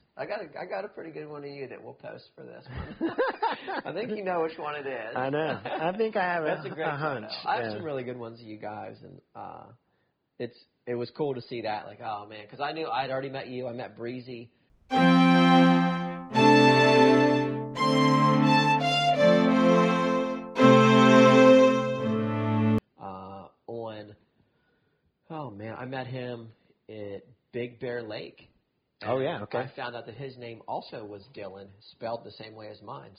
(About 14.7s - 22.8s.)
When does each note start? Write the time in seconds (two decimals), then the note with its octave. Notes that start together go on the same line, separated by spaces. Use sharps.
14.93 F3 C4 G5
16.35 C3 A3 D4 A5
17.76 D3 A3 C4 C6
18.47 A5
18.82 F5
19.17 F3 A3 C4 D5
19.52 C5
20.58 C3 A3 C4 C5
22.00 A2 A3 D4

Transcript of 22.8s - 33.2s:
uh, on. Oh man, I met him at Big Bear Lake. Oh, yeah, okay. I found out that his name also was Dylan, spelled the same way as mine.